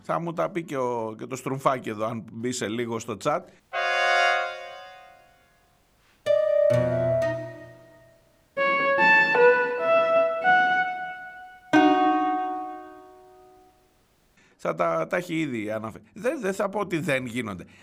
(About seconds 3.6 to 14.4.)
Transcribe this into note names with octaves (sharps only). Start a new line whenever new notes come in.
F#4 C5 C#5 D#5 F5 F#5
D5 D#5
F2 B2
E5
D#4
C#5
A5
B4
E5
F#5
D#4 F#4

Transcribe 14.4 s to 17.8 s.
θα τα, τα έχει ήδη αναφέρει. Δεν, δεν θα πω ότι δεν γίνονται.